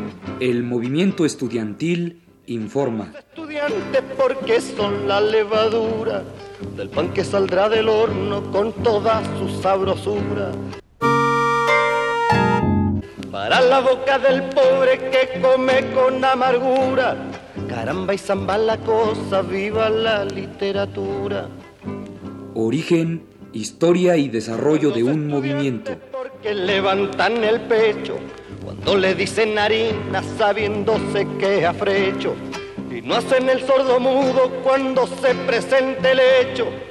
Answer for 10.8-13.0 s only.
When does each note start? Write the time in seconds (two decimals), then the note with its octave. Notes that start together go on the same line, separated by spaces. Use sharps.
11.02 C#3 A#3 A#4 D6
11.67 C5 D5
11.90 A#5
12.30 G#2 B2 F#3 G#4 A5
12.62 F#1 C#2 G#2